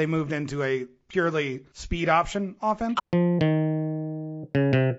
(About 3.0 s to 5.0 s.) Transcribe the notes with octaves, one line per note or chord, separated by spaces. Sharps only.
F3
D#3
C#3
C3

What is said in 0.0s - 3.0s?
moved into a purely speed option offense.